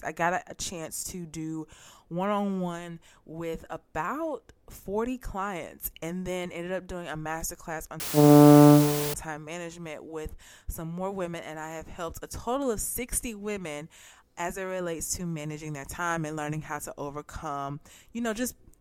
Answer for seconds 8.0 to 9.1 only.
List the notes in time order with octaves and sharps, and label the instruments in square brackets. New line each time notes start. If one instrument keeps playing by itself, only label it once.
[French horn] D3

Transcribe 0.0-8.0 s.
I got a, chance to do one on one with about 40 clients and then ended up doing a masterclass on